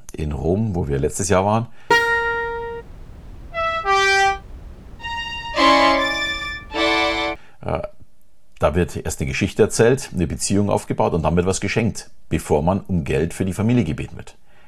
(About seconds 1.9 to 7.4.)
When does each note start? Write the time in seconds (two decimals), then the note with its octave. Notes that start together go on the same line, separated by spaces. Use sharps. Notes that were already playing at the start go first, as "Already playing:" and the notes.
1.91 A#4
3.54 E5
3.85 G4
5.02 A#5
5.57 C#4 E4 D5 D#5 C6 C#6
5.97 D6 A6
6.74 E4 A4 D5 F#5 C6 D6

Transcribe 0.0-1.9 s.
In Rom, wo wir letztes Jahr waren,